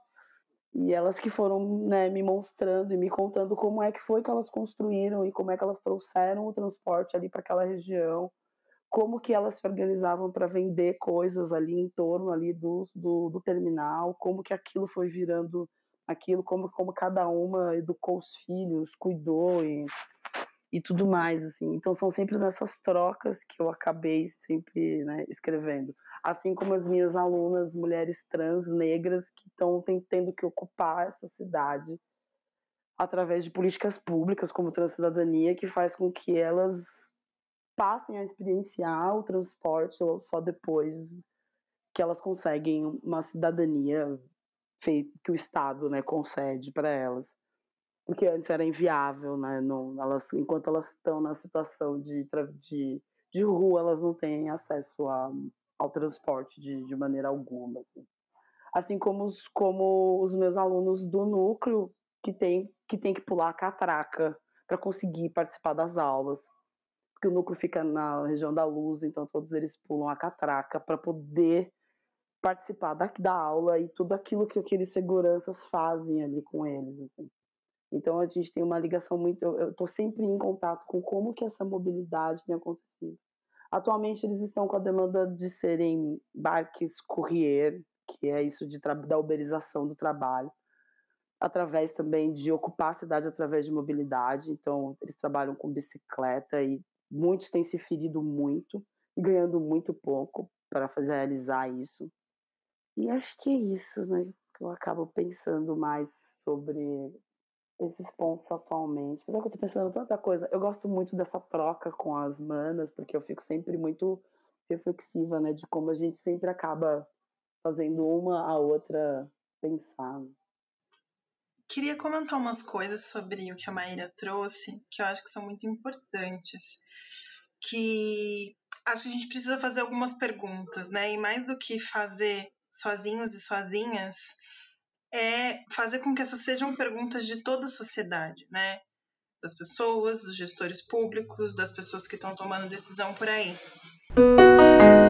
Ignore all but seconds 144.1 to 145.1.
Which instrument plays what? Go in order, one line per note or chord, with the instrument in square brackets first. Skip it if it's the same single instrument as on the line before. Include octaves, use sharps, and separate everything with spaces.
[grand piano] B3
F#4
D#4
G#3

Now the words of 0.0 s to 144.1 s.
e elas que foram né, me mostrando e me contando como é que foi que elas construíram e como é que elas trouxeram o transporte ali para aquela região, como que elas se organizavam para vender coisas ali em torno ali do, do, do terminal, como que aquilo foi virando aquilo, como, como cada uma educou os filhos, cuidou e, e tudo mais, assim. Então são sempre nessas trocas que eu acabei sempre né, escrevendo. Assim como as minhas alunas, mulheres trans, negras, que estão tendo que ocupar essa cidade através de políticas públicas como Transcidadania, que faz com que elas passem a experienciar o transporte ou só depois que elas conseguem uma cidadania que o Estado né, concede para elas. Porque antes era inviável, né? Não, elas, enquanto elas estão na situação de, de, de rua, elas não têm acesso a, ao transporte de, de maneira alguma. Assim, assim como, os, como os meus alunos do núcleo, que tem que, tem que pular a catraca para conseguir participar das aulas. Porque o núcleo fica na região da luz, então todos eles pulam a catraca para poder participar da, da aula e tudo aquilo que aqueles seguranças fazem ali com eles. Assim. Então a gente tem uma ligação muito. Eu estou sempre em contato com como que essa mobilidade tem acontecido. Atualmente eles estão com a demanda de serem barques courier, que é isso de da uberização do trabalho, através também de ocupar a cidade através de mobilidade. Então eles trabalham com bicicleta e muitos têm se ferido muito ganhando muito pouco para realizar isso. E acho que é isso, né? Que eu acabo pensando mais sobre esses pontos atualmente. Apesar que eu tô pensando tanta coisa, eu gosto muito dessa troca com as manas, porque eu fico sempre muito reflexiva, né? De como a gente sempre acaba fazendo uma a outra pensar. Queria comentar umas coisas sobre o que a Maíra trouxe, que eu acho que são muito importantes. Que acho que a gente precisa fazer algumas perguntas, né? E mais do que fazer sozinhos e sozinhas, é fazer com que essas sejam perguntas de toda a sociedade, né? Das pessoas, dos gestores públicos, das pessoas que estão tomando decisão por aí.